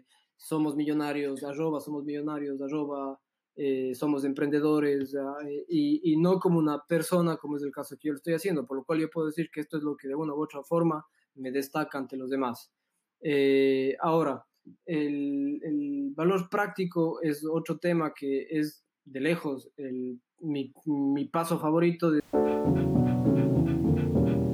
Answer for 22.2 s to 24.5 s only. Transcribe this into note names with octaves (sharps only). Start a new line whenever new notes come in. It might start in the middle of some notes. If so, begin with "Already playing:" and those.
A3 D4 F#4 A4 C5
E2 C#3 F#3
B2 F#3 B3 D4 F#4
C3 D#3 F#3 A3 C#4
E2 C#3 E3
F2 D3 F3 A#3
E2 B2 G3 A#3 C#4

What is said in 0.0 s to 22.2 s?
somos millonarios, arroba, somos millonarios, eh, somos emprendedores eh, y, no como una persona, como es el caso que yo lo estoy haciendo, por lo cual yo puedo decir que esto es lo que de una u otra forma me destaca ante los demás. Eh, ahora, el, valor práctico es otro tema que es de lejos el, mi paso favorito de